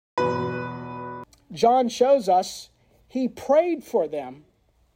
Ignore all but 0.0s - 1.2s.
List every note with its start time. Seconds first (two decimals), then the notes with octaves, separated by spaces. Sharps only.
0.18 E2 B2 F#3 B4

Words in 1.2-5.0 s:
John shows us, he prayed for them